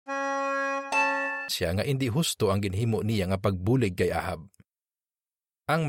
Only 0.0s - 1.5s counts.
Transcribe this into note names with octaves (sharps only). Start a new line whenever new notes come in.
C#4 G#5
C#4 A5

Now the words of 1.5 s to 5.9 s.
siya nga hindi husto ang ginhimo niya nga pagbulig kay Ahab. Ang